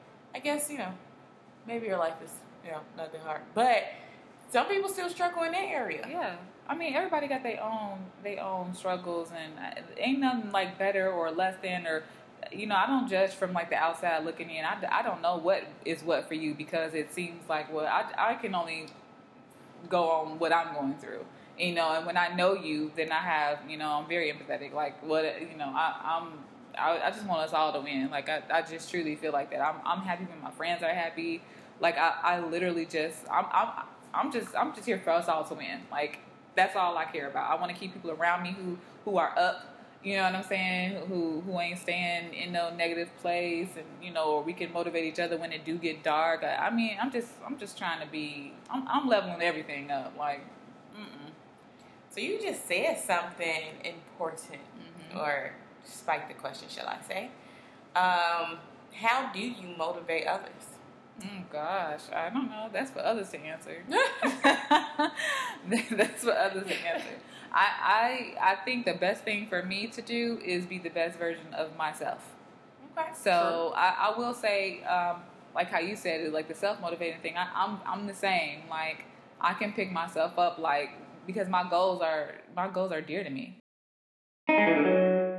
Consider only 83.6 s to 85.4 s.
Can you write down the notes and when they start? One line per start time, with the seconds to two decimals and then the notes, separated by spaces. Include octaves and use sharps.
84.49 D#4
84.58 G#3
84.67 E3
84.76 D3
84.85 F#3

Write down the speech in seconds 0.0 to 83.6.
I guess you know, maybe your life is you know not that hard. But some people still struggle in that area. Yeah, I mean, everybody got their own their own struggles, and uh, ain't nothing like better or less than, or you know, I don't judge from like the outside looking in. I, I don't know what is what for you because it seems like well, I I can only go on what I'm going through. You know, and when I know you, then I have, you know, I'm very empathetic. Like what, you know, I, I'm, I, I just want us all to win. Like I, I just truly feel like that. I'm, I'm happy when my friends are happy. Like I, I literally just, I'm, I'm, I'm just, I'm just here for us all to win. Like that's all I care about. I want to keep people around me who, who are up. You know what I'm saying? Who, who ain't staying in no negative place, and you know, or we can motivate each other when it do get dark. I, I mean, I'm just, I'm just trying to be, I'm, I'm leveling everything up. Like, mm-mm. So you just said something important, Mhm. or spike the question, shall I say? Um, how do you motivate others? Oh gosh, I don't know. That's for others to answer. That's for others to answer. I, I I think the best thing for me to do is be the best version of myself. Okay. So I, I will say, um, like how you said it, like the self motivating thing. I, I'm I'm the same. Like I can pick myself up, like because my goals are my goals are dear to me.